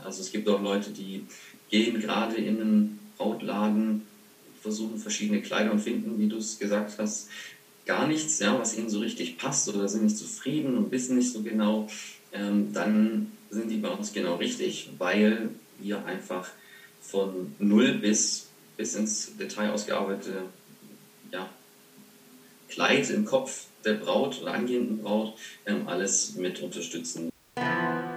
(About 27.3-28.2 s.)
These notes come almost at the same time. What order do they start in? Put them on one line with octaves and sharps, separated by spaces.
B3 F3 E3